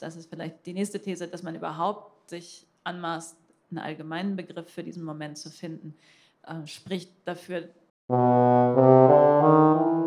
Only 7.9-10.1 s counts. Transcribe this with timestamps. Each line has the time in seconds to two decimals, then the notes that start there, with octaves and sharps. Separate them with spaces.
8.10 B2
8.75 C3
9.09 D3
9.41 D#3
9.75 E3